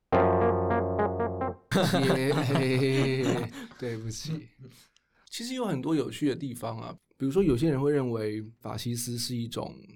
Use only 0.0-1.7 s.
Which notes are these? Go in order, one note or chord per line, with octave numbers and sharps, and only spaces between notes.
F#2 F3 C4
A#3
A#3
G#3
A#3
C4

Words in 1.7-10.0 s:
耶，对不起。其实有很多有趣的地方啊，比如说有些人会认为法西斯是一种